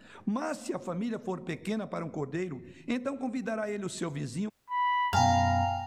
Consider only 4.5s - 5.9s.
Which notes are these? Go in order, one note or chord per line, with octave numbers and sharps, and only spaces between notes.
B5
F#2 B2 F5 G5 G#5 A#5 F7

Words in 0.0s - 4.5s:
Mas se a família for pequena para um cordeiro, então convidará ele o seu vizinho